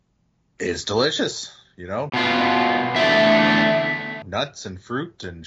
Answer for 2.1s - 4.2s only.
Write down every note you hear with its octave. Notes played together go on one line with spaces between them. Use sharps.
B2 B3 F4
E2 D3 A3 D4 E5